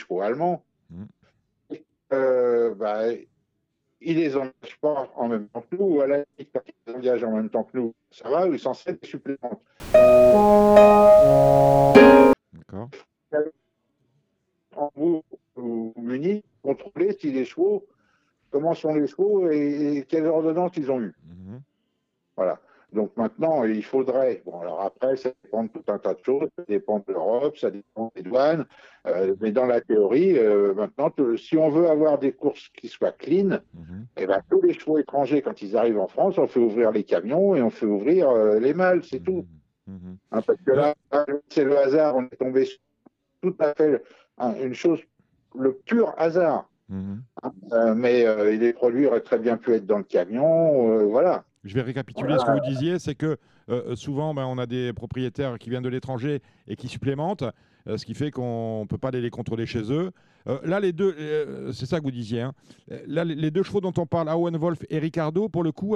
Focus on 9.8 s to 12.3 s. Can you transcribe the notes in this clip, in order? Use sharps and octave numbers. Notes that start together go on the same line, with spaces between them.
B2 D#5
G#3
D#5
C#3
C4 C#4 G#4 A#4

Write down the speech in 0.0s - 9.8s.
chevaux allemands, Mhm. euh, bah, ils les engagent pas en même temps que nous, ou à la limite, quand ils les engagent en même temps que nous, ça va, ou ils s'en servent des suppléments.